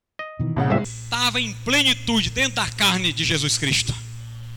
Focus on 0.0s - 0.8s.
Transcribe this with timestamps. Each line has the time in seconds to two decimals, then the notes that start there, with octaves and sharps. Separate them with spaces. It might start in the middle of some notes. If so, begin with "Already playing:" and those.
0.19 D#5
0.40 B2 D#3 E3
0.56 C2 A#2 C#3 F#5
0.70 G1 F2 G#3 E5